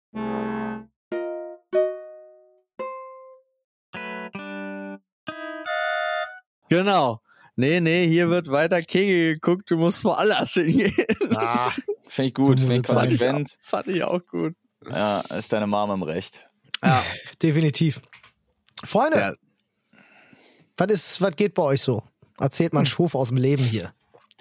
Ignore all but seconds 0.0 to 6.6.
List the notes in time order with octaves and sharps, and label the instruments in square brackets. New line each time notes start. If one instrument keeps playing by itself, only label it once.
[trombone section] C2 G#4 [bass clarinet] A3
[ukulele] F4 A#4 D#5
F#4 D#5
C5
[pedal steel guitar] F#3 A3 B4
G3 D4
D#4 E4
[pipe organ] D#5 F5 A6 [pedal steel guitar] F#5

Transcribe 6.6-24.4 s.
genau. Nee, nee, hier wird weiter Kegel geguckt, du musst woanders hingehen. Ah, Finde ich gut, finde ich konsequent. Fand ich auch gut. Ja, ist deine Mom im Recht. Ja. definitiv. Freunde, Ja. Was ist, was geht bei euch so? Erzählt mal einen Schwuf aus dem Leben hier.